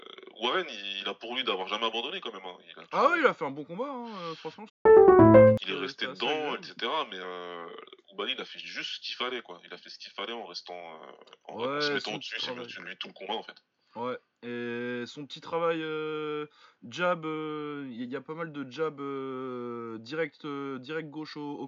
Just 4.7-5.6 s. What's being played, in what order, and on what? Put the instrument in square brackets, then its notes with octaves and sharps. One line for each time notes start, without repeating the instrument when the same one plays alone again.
[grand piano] A4
G4
F#4
A2 E4
C5